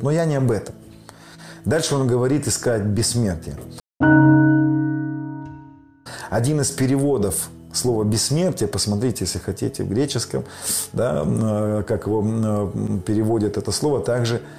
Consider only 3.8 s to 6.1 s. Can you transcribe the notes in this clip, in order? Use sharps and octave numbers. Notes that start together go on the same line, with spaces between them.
C#3 D#4 F#6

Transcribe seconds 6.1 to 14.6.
Один из переводов слова бессмертие, посмотрите, если хотите, в греческом, да, как его переводят это слово, также